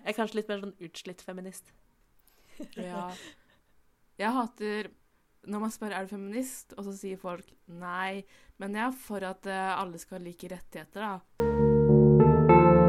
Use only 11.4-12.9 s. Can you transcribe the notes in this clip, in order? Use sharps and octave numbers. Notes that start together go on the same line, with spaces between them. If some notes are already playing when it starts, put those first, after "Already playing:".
Already playing: D2 A#4
D2
D2
D#2 A4
F3 A4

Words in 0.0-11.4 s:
Jeg er kanskje litt mer sånn utslitt feminist. Ja. Jeg hater når man spør er du feminist, og så sier folk nei, men jeg er for at eh, alle skal ha like rettigheter, da.